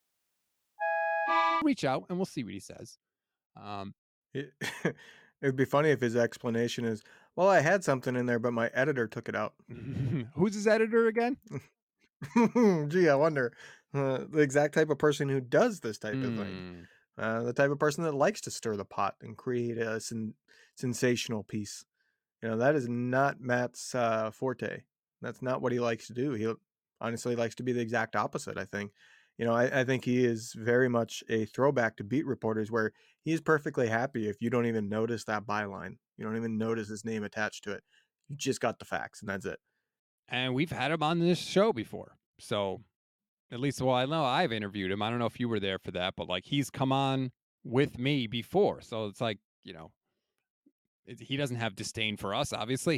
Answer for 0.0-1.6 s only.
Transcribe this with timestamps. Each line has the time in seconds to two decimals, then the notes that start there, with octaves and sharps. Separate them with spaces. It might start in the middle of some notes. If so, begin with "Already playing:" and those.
0.81 E5 G#5
1.28 E4 D6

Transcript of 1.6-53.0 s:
reach out and we'll see what he says. Um, It, would be funny if his explanation is, well, I had something in there, but my editor took it out. who's his editor again? Gee, I wonder. Uh, the exact type of person who does this type of thing. Hmm. Uh, the type of person that likes to stir the pot and create a sen- sensational piece. You know, that is not Matt's uh, forte. That's not what he likes to do. He honestly likes to be the exact opposite, I think. You know, I, I think he is very much a throwback to beat reporters where he is perfectly happy if you don't even notice that byline. You don't even notice his name attached to it. You just got the facts and that's it. And we've had him on this show before. So at least, well, I know I've interviewed him. I don't know if you were there for that, but like he's come on with me before. So it's like, you know, it, he doesn't have disdain for us. Obviously,